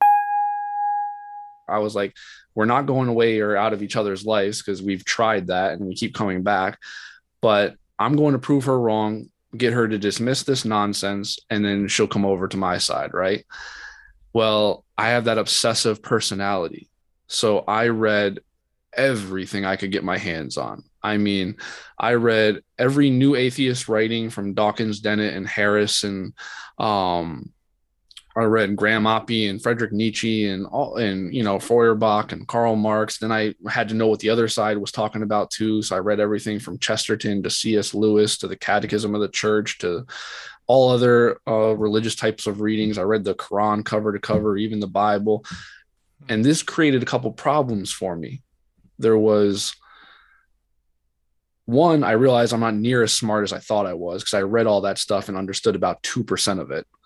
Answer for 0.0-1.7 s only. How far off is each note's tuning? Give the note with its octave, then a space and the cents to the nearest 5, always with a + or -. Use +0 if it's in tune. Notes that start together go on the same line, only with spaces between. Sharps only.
G#5 -15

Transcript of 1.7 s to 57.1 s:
I was like, we're not going away or out of each other's lives because we've tried that and we keep coming back. But I'm going to prove her wrong, get her to dismiss this nonsense, and then she'll come over to my side. Right. Well, I have that obsessive personality. So I read everything I could get my hands on. I mean, I read every new atheist writing from Dawkins, Dennett, and Harris, and um, I read Graham Oppy and Friedrich Nietzsche and all, and you know Feuerbach and Karl Marx. Then I had to know what the other side was talking about too. So I read everything from Chesterton to C.S. Lewis to the Catechism of the Church to all other uh, religious types of readings. I read the Quran cover to cover, even the Bible. And this created a couple problems for me. There was one, I realized I'm not near as smart as I thought I was because I read all that stuff and understood about 2% of it.